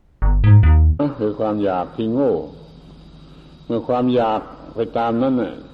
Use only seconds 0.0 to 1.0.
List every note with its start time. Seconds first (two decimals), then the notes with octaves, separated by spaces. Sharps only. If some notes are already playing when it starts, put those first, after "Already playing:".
0.22 G1
0.44 G#2
0.63 D#2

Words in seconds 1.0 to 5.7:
คือความอยากที่โง่เมื่อความอยากไปตามนั้นน่ะ